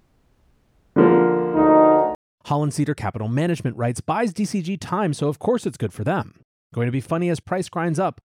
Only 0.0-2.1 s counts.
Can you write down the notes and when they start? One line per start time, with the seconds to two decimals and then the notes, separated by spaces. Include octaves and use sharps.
0.96 D3 F3 A#3
1.54 D2 D#4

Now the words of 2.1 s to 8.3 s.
Holland Cedar Capital Management writes buys DCG time, so of course it's good for them. Going to be funny as price grinds up.